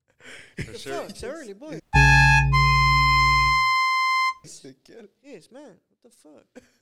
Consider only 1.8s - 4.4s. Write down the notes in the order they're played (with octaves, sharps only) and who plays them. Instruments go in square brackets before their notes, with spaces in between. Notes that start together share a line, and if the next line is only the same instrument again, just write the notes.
[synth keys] A#1 C#3 D#7 [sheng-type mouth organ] G#5 A5
[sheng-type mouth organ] C6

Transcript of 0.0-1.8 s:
Sure. fuck, sérieux, les boys?